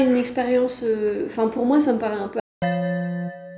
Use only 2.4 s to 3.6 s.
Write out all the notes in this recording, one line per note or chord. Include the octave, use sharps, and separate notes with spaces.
F3 C#5 F5 A6